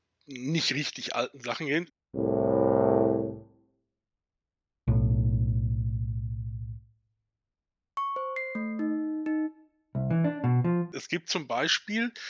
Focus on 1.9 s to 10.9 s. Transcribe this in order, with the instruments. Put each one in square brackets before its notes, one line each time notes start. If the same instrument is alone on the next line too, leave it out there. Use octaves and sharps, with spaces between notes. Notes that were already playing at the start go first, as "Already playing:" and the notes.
[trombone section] C2 A2
[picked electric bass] B1 A2
[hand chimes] C#6
C5
C7
A3
D#4
D#4
[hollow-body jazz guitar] C2
E3
D4
B2
F3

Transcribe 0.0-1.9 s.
nicht richtig alten Sachen gehend.